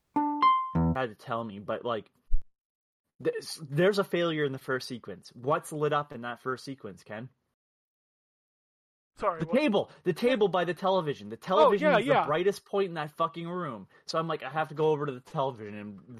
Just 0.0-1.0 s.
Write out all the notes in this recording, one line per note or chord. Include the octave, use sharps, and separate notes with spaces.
D4
C6
E2